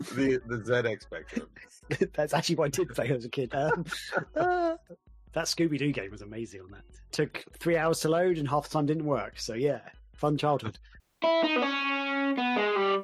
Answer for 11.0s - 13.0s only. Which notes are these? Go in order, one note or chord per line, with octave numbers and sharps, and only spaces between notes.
E4
D#4
B3
C#4
B3
G#3
G3